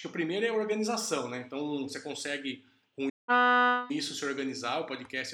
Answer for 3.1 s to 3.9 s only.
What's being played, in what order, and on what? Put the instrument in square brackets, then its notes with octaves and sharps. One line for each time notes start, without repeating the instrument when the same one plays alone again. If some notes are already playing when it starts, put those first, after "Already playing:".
[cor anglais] B3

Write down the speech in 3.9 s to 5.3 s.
isso se organizar. O podcast